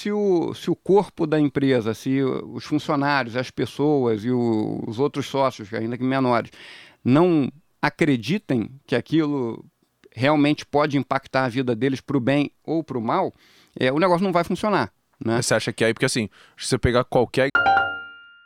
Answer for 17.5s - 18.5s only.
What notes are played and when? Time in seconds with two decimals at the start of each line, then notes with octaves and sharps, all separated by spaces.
17.55 F6
17.66 G5
17.77 F6